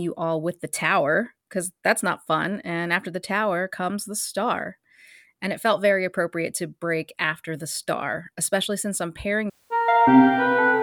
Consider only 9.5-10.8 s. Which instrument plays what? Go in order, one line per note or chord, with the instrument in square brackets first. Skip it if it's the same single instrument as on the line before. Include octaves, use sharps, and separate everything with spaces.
[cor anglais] A#4
[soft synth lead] F5
[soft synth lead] C3 [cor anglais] G4
[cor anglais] B4
[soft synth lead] A4